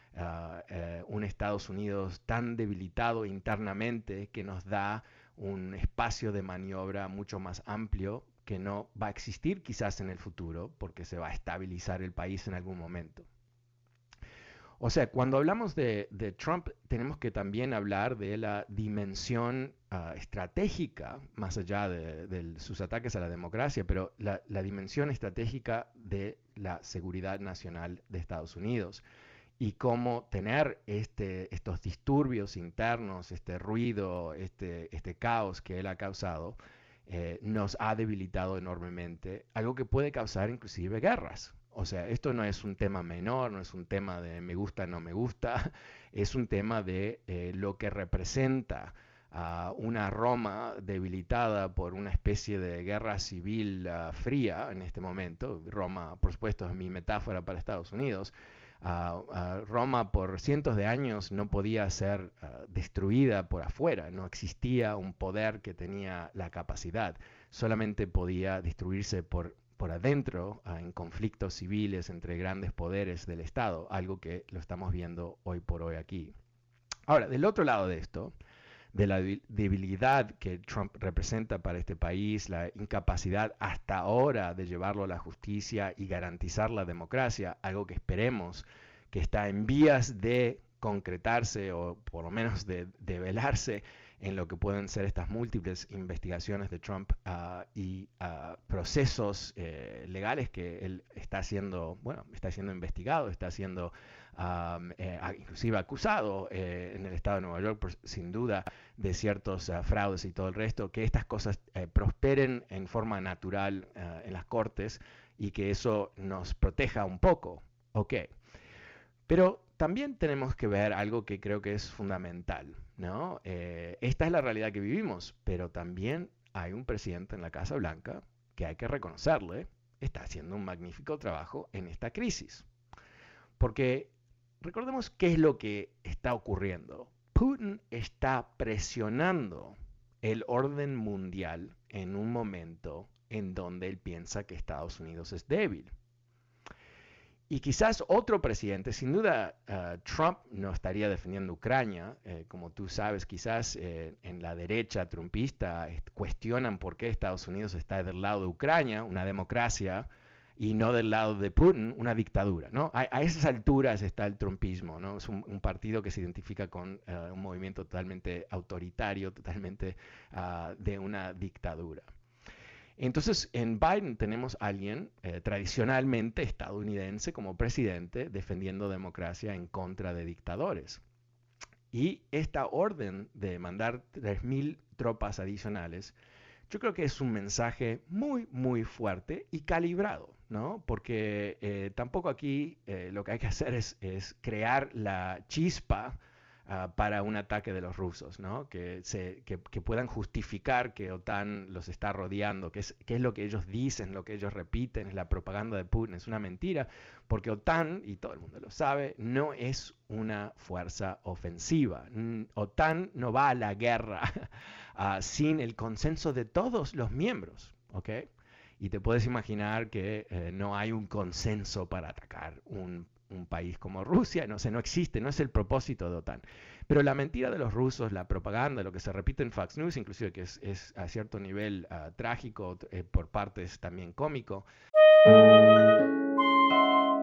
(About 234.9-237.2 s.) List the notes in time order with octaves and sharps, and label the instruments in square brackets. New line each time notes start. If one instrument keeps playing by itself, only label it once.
[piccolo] D#5
[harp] A2 G#3 A3
F#6 A#6
C#4
[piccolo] C6
[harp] D#5 E5 F#5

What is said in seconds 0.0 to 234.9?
eh, un Estados Unidos tan debilitado internamente que nos da un espacio de maniobra mucho más amplio que no va a existir quizás en el futuro porque se va a estabilizar el país en algún momento. O sea, cuando hablamos de, Trump, tenemos que también hablar de la dimensión uh, estratégica, más allá de, sus ataques a la democracia, pero la, la, dimensión estratégica de la seguridad nacional de Estados Unidos y cómo tener este, estos disturbios internos, este ruido, este, este caos que él ha causado, eh, nos ha debilitado enormemente, algo que puede causar inclusive guerras. O sea, esto no es un tema menor, no es un tema de me gusta, no me gusta, es un tema de eh, lo que representa a una Roma debilitada por una especie de guerra civil ah, fría en este momento. Roma, por supuesto, es mi metáfora para Estados Unidos. Roma por cientos de años no podía ser ah, destruida por afuera, no existía un poder que tenía la capacidad, solamente podía destruirse por, por adentro ah, en conflictos civiles entre grandes poderes del Estado, algo que lo estamos viendo hoy por hoy aquí. Ahora, del otro lado de esto, de la debilidad que Trump representa para este país, la incapacidad hasta ahora de llevarlo a la justicia y garantizar la democracia, algo que esperemos que está en vías de concretarse o por lo menos de, velarse en lo que pueden ser estas múltiples investigaciones de Trump ah, y ah, procesos eh, legales que él está siendo, bueno, está siendo investigado, está siendo eh, inclusive acusado eh, en el estado de Nueva York, sin duda, de ciertos ah, fraudes y todo el resto, que estas cosas prosperen en forma natural en las cortes y que eso nos proteja un poco. Ok. Pero también tenemos que ver algo que creo que es fundamental, ¿no? Eh, esta es la realidad que vivimos, pero también hay un presidente en la Casa Blanca que hay que reconocerle, está haciendo un magnífico trabajo en esta crisis. Porque recordemos qué es lo que está ocurriendo. Putin está presionando el orden mundial en un momento en donde él piensa que Estados Unidos es débil. Y quizás otro presidente, sin duda uh, Trump no estaría defendiendo Ucrania, eh, como tú sabes, quizás eh, en la derecha trumpista cuestionan por qué Estados Unidos está del lado de Ucrania, una democracia, y no del lado de Putin, una dictadura. ¿no? A, esas alturas está el trumpismo, ¿no? es un, partido que se identifica con uh, un movimiento totalmente autoritario, totalmente uh, de una dictadura. Entonces, en Biden tenemos a alguien eh, tradicionalmente estadounidense como presidente defendiendo democracia en contra de dictadores. Y esta orden de mandar 3.000 tropas adicionales, yo creo que es un mensaje muy, muy fuerte y calibrado, ¿no? Porque eh, tampoco aquí eh, lo que hay que hacer es, es crear la chispa Ah, para un ataque de los rusos, ¿no? que, se, que, puedan justificar que OTAN los está rodeando, que es, que es lo que ellos dicen, lo que ellos repiten, es la propaganda de Putin, es una mentira, porque OTAN, y todo el mundo lo sabe, no es una fuerza ofensiva. OTAN no va a la guerra uh, sin el consenso de todos los miembros, ¿ok? Y te puedes imaginar que eh, no hay un consenso para atacar un un país como Rusia, no sé, no existe, no es el propósito de OTAN. Pero la mentira de los rusos, la propaganda, lo que se repite en Fox News, inclusive que es, a cierto nivel ah, trágico, eh, por partes también cómico,